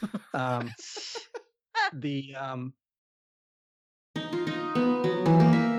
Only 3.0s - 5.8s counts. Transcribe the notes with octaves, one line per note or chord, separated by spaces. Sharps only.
D#4
F4
D#4
B3
F#3
E3
A#3
E5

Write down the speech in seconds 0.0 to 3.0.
Um, the um,